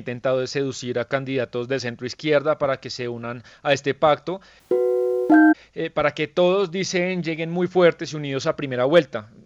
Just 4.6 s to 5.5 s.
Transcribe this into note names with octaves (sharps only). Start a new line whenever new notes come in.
F#4 B4
D#4 F5 G6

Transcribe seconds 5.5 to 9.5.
eh, para que todos, dicen, lleguen muy fuertes y unidos a primera vuelta.